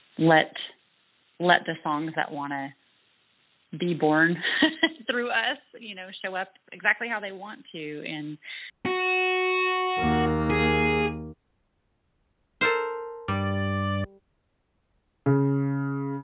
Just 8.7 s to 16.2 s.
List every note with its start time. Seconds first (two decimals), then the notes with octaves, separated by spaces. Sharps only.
8.85 F#4
9.99 D#2 A#3
10.50 G#4
12.61 A4 A#4 C5
13.28 G2 G3 D5
15.26 C#3